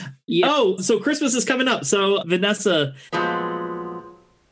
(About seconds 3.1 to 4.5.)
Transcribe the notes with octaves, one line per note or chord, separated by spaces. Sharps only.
A#2 F3 F#3 G#3 B3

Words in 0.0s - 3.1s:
Yeah. Oh, so Christmas is coming up. So Vanessa,